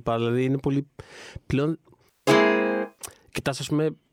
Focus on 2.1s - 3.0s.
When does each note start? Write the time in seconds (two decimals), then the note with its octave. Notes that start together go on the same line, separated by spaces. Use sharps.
2.27 G#3 A#3 C4 E4 G#4 C5